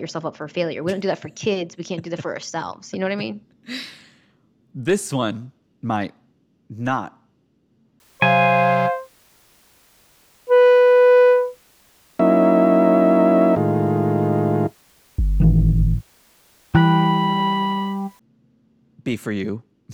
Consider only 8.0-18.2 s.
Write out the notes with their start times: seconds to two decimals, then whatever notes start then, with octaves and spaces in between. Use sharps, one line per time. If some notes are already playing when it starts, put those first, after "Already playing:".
8.22 C3 F#3 C5 F5 G#5
10.50 B4
12.19 F#3 A#3 C#4 D#4 E4 E5
13.56 A2 D#3 G#3 F4
15.18 G1
15.40 A1 D#3 E3
16.75 E3 G3 G5 B5 F#6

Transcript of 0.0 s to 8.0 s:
yourself up for failure. We don't do that for kids. We can't do that for ourselves. You know what I mean? this one might not